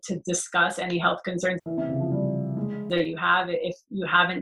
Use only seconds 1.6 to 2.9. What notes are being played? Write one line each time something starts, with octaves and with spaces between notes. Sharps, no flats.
E3
C3
C#3
F3
G3
G#3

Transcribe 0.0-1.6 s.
to discuss any health concerns